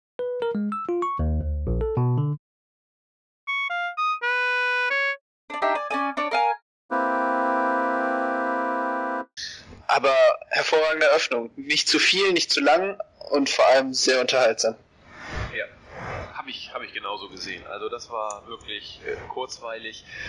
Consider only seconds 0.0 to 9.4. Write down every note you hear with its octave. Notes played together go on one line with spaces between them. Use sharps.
B4
A#4
G#3
E6
F4
C#6
D#2
D2
A#1
A4
B2
D3
C#6
F5
D#6
B4
C#5
D4 D5
D4 D#4 G4 E5
D5 G#5
C#4 D5 G#5
D4 C#5 D5
A#4 F5 G#5
A#3 C4 E4 G4 B4